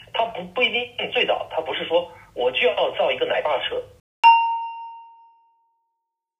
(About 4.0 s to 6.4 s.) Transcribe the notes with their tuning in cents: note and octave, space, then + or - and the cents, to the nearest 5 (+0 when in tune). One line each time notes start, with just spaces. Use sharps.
A#5 -20